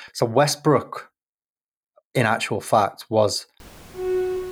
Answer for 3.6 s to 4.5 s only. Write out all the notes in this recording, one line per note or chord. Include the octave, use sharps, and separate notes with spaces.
F#4